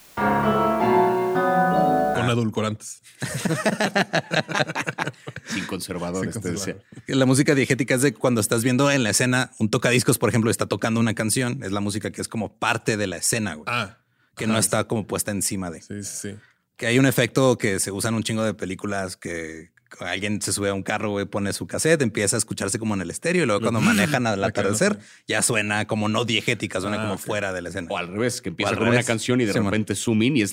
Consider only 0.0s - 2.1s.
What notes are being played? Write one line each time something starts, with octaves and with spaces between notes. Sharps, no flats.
C#2 G#2 A#3
A3 E4
B2 F#3 F5 A5
F3 B3 C4 C#5
G#1 A4 D5 E5